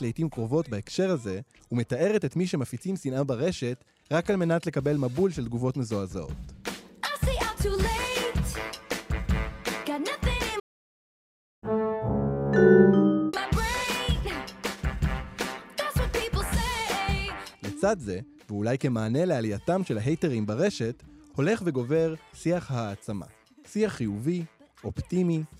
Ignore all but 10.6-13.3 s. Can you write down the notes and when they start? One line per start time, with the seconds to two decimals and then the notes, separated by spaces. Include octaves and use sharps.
11.64 A3
12.03 C#2
12.53 G3 F#4 A4
12.93 D#4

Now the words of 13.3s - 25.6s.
לצד זה, ואולי כמענה לעלייתם של ההייטרים ברשת, הולך וגובר שיח העצמה. שיח חיובי, אופטימי,